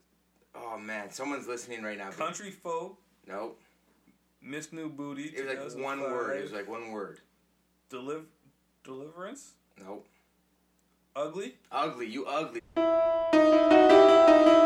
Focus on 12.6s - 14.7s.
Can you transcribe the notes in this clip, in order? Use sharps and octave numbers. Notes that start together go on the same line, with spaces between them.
E4
D#4
E4
D#4 F#4
E4 G4
E4
D#4
E4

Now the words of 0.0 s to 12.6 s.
oh man, someone's listening right now. but- Country folk, Nope. Miss New Booty. It was like one word. It was like one word. Deliv- Deliverance. Nope. Ugly. Ugly. You ugly.